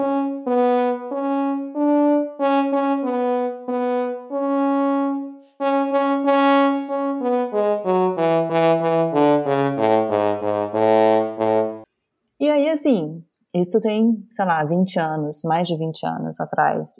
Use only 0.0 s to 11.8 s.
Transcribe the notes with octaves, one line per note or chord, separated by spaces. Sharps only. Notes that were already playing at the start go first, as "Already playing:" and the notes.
Already playing: C#4
B3
C#4
D4
C#4
C#4
B3
B3
C#4
C#4
C#4
C#4
C#4
B3
G#3
F#3
E3
E3
E3
D3
C#3
A2
G#2
G#2
A2
A2